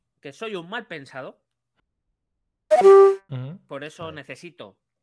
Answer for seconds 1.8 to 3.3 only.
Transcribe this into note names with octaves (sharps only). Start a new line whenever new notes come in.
D#5
F#5
G4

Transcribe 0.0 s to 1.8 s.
que soy un mal pensado.